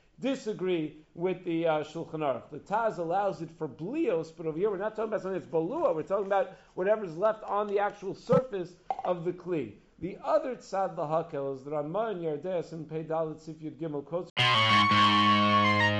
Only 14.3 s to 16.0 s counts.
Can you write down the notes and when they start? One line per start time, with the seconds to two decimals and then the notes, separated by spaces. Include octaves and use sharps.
14.38 B2 C6
14.54 A2 C#6
14.69 G#2 C#6
14.91 G#2
15.64 C6
15.80 A#5